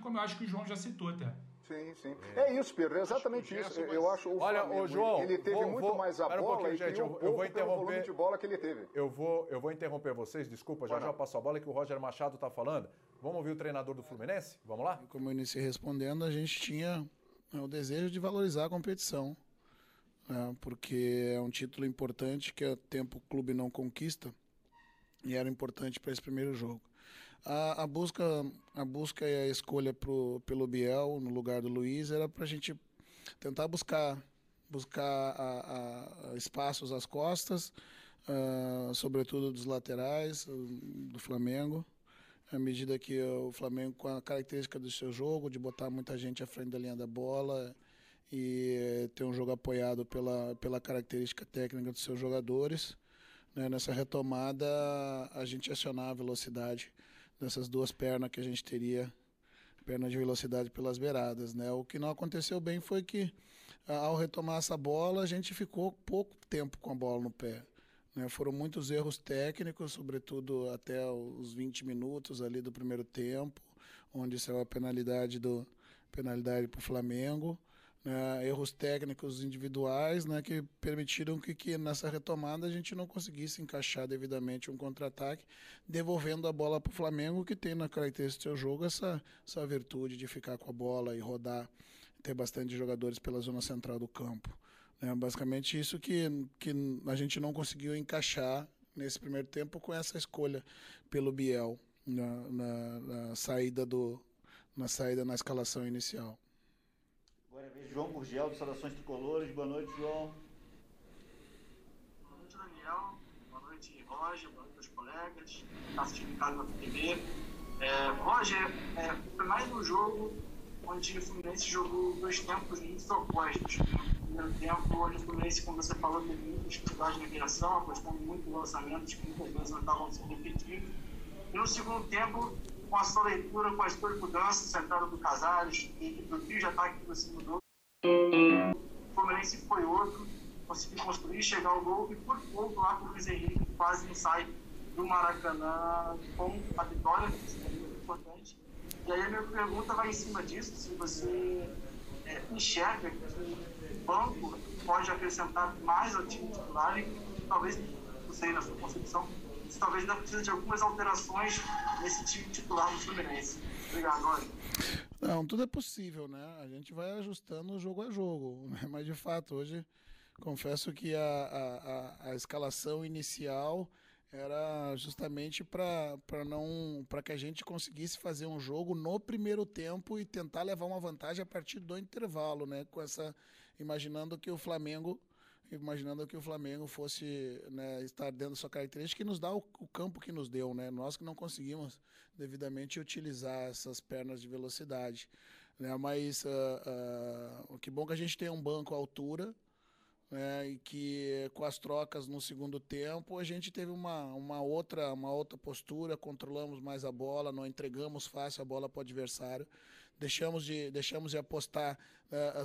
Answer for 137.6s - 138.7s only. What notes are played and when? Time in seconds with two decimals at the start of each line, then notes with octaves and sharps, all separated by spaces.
138.04 F3
138.33 E3
138.50 F#2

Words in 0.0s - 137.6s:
como eu acho que o João já citou até. Sim, sim. É, é isso, Pedro, é exatamente isso. Mas... Eu acho o Olha, Flamengo, o João, ele teve vou, muito vou, mais a bola um e gente, eu, eu vou interromper de bola que ele teve. Eu vou, eu vou interromper vocês, desculpa, já já passo a bola que o Roger Machado está falando. Vamos ouvir o treinador do Fluminense? Vamos lá? Como eu iniciei respondendo, a gente tinha é, o desejo de valorizar a competição é, porque é um título importante que há tempo o clube não conquista e era importante para esse primeiro jogo. A, a, busca, a busca e a escolha pro, pelo Biel no lugar do Luiz era para a gente tentar buscar buscar a, a espaços às costas, uh, sobretudo dos laterais do Flamengo, à medida que o Flamengo, com a característica do seu jogo, de botar muita gente à frente da linha da bola, e ter um jogo apoiado pela, pela característica técnica dos seus jogadores. Né? Nessa retomada, a gente acionar a velocidade dessas duas pernas que a gente teria perna de velocidade pelas beiradas, né? O que não aconteceu bem foi que ao retomar essa bola a gente ficou pouco tempo com a bola no pé. Né? Foram muitos erros técnicos, sobretudo até os 20 minutos ali do primeiro tempo, onde saiu a penalidade do penalidade para o Flamengo. Né? erros técnicos individuais né, que permitiram que, que nessa retomada a gente não conseguisse encaixar devidamente um contra-ataque, devolvendo a bola para o Flamengo, que tem na característica do seu jogo essa, essa virtude de ficar com a bola e rodar, ter bastante jogadores pela zona central do campo. É basicamente isso que, que a gente não conseguiu encaixar nesse primeiro tempo com essa escolha pelo Biel na, na, na saída do na saída na escalação inicial. Agora é vez João Gurgel, do Saudações Tricolores. Boa noite, João. Boa noite, Daniel. Boa noite, Roger. Boa noite aos colegas. Está assistindo em casa na TV. É, Roger, é, foi mais um jogo onde o Fluminense jogou dois tempos muito opostos primeiro tempo, onde o Fluminense, como você falou, teve muita dificuldade na criação, apostando muito lançamentos que muitas vezes não estavam sendo repetidos. E no segundo tempo, com a sua leitura, com a sua mudanças, sentado do Casares, do trio de ataque que você mudou,